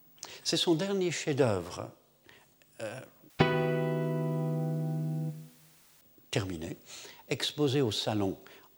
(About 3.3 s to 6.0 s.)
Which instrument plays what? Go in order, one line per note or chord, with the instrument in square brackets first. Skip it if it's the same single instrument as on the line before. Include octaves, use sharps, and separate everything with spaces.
[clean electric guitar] D#3 B3 E4 F#4 G4 B4